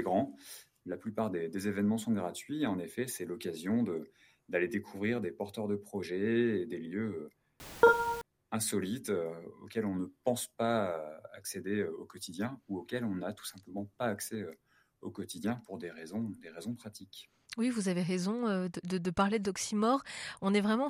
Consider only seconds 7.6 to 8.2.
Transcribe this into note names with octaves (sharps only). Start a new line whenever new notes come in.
A#4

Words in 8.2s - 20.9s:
insolites auxquels on ne pense pas accéder au quotidien ou auxquels on n'a tout simplement pas accès au quotidien pour des raisons, des raisons pratiques. Oui, vous avez raison euh, de, parler d'oxymore. On est vraiment